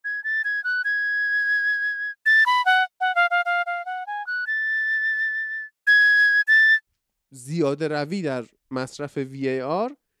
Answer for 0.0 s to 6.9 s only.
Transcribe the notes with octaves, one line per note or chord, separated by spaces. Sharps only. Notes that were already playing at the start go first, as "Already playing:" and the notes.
G#6
A6
G#6
F#6
G#6
A6
B5
F#5
F#5
F5
F5
F5
F5
F#5
G#5
F#6
A6
G#6
A6